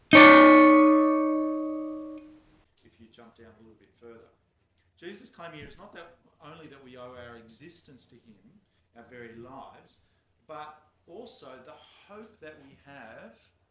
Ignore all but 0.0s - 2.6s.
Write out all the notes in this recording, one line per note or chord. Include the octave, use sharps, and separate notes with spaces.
D#4 C#5 D5